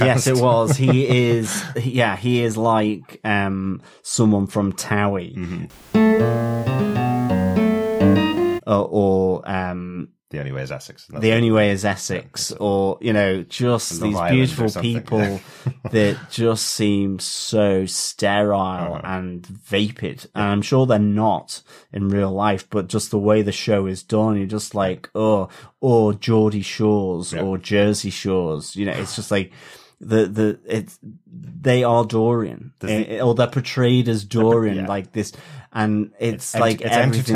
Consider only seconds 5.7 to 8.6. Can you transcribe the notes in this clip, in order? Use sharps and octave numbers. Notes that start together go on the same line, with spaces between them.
A3
A#2
C3
G#3
B2
F#2
A3
G2
D#4
F4